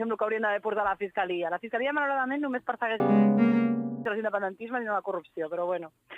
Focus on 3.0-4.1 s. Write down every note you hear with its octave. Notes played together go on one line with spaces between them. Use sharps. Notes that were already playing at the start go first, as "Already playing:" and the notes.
Already playing: C#3 G3 B3
G#3
A#3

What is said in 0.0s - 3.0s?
amb el que haurien d'haver portat la Fiscalia. La Fiscalia, malauradament, només persegueix